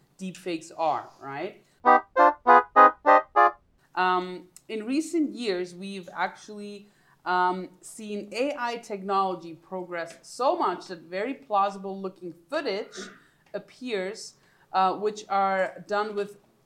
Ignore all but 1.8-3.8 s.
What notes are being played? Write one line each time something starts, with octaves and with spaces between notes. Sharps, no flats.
B3 D#4 G4
D4 F4 C5
B3 F4 G#4 B4
C4 D#4 G#4 B4 D#5
D4 G4 C5 D#5
F4 G#4 D5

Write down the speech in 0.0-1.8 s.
deepfakes are, right?